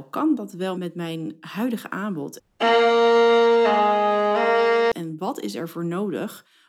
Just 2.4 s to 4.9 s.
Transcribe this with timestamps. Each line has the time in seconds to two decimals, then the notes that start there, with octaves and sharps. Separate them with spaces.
2.61 A#3
3.66 G#3
4.36 A#3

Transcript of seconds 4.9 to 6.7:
En wat is er voor nodig